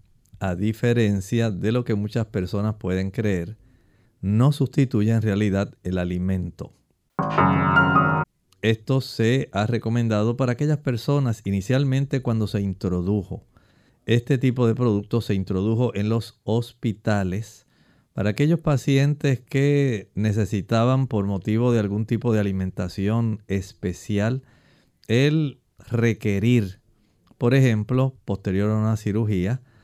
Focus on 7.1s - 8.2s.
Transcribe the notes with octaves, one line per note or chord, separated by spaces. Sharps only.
G#1
F#2 C#3
G#1
F#2 C#3 F6
G#1 D#6